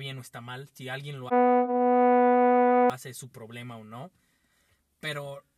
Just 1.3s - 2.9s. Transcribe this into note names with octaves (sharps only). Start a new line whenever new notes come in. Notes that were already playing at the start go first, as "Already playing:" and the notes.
Already playing: B3
B3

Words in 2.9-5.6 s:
hace es su problema o no. Pero